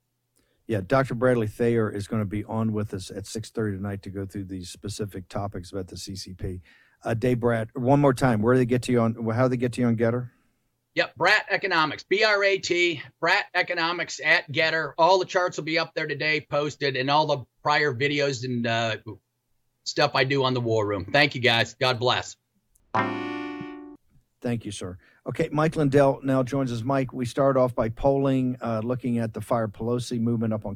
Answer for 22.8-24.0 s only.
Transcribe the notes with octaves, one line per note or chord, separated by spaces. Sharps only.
A2 G3 C4 D4 F4 F#4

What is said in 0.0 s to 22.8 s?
Yeah, Dr. Bradley Thayer is going to be on with us at 6:30 tonight to go through these specific topics about the CCP. Uh, Dave Brat, one more time, where do they get to you on? How do they get to you on Gettr? Yep, Brat Economics, B R A T, Brat Economics at Gettr. All the charts will be up there today, posted, and all the prior videos and uh, stuff I do on the War Room. Thank you, guys. God bless.